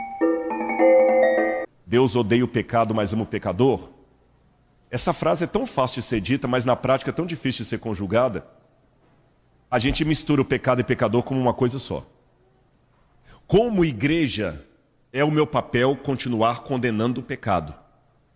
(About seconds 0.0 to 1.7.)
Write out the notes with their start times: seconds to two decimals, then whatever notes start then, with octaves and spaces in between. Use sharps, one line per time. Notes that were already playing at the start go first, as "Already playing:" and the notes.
Already playing: G5
0.21 E4 G#4 B4
0.50 A5
0.60 G#5
0.69 G5
0.79 E4 A4 C5 F#5
0.99 G5
1.09 F#5
1.23 E5
1.37 E4 A4 C#5 F#5